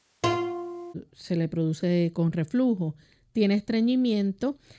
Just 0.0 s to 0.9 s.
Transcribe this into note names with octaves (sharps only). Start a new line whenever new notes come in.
F4